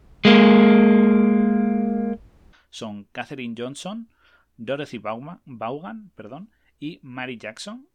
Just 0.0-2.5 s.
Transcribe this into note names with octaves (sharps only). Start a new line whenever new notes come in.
G#3 A#3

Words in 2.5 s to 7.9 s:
son Catherine Johnson, Dorothy Vaughan, perdón, y Mary Jackson.